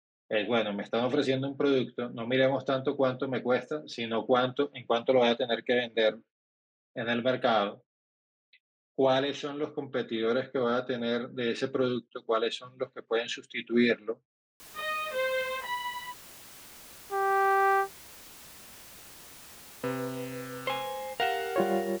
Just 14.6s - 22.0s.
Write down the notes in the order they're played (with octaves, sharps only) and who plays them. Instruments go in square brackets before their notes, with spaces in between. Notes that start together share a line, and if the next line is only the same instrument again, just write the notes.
[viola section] D#5
C5
B5
[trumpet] G4
[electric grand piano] C3 [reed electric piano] B4
[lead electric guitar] C5 G#5
[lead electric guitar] G4 A#4 [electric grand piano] F5 F#5 E7
[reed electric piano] G3 F4 C#5